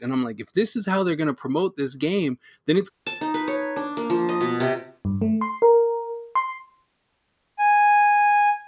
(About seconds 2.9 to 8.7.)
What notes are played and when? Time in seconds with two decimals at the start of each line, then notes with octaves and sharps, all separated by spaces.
3.06 A5
3.21 D#4
3.34 B4
3.48 C#5
3.76 D4
3.97 A#3
4.10 F3
4.29 D#5
4.41 B2
4.60 C3
5.05 G2
5.22 A3
5.41 C6
5.62 A#4
6.35 C6
7.58 G#5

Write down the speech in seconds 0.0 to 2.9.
And I'm like, if this is how they're going to promote this game, then it's